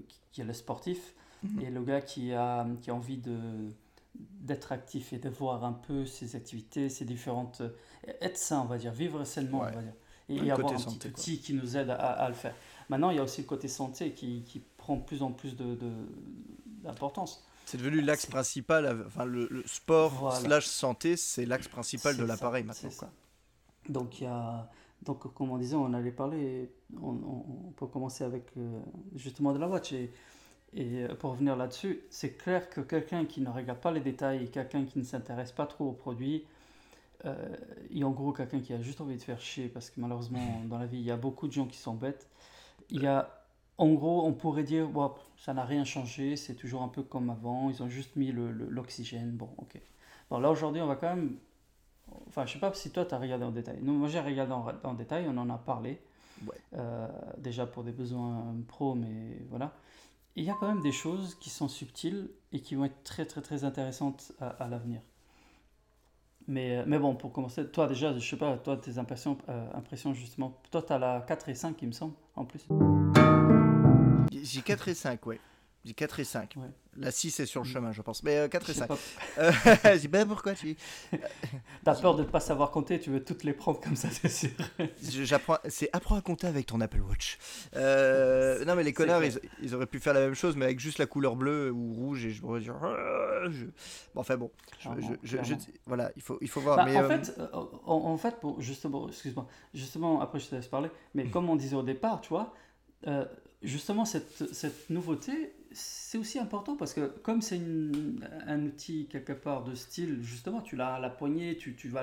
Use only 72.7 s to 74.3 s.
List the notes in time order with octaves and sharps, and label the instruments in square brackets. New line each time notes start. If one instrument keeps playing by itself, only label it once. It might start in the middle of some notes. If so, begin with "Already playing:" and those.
Already playing: [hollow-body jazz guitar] D#3 [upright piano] G3
[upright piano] G2
[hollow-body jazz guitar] B2 D#3 [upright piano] A3
[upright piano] A3
C2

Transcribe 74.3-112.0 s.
J'ai 4 et 5, ouais. J'ai 4 et 5. La 6 est sur le mm. chemin, je pense. Mais 4 euh, et 5. Euh, je dis, ben pourquoi tu. T'as peur de ne pas savoir compter, tu veux toutes les prendre comme ça, c'est sûr. J'apprends, c'est apprends à compter avec ton Apple Watch. Euh, non, mais les connards, ils, auraient pu faire la même chose, mais avec juste la couleur bleue ou rouge, et je pourrais dire. Ah, bon, enfin bon. Je, voilà, il faut, il faut voir. Bah, en, fait, en, fait, justement, excuse-moi, justement, après je te laisse parler, mais mm. comme on disait au départ, tu vois, justement, cette, cette nouveauté, c'est aussi important parce que comme c'est un outil quelque part de style, justement, tu l'as à la poignée, tu, tu vas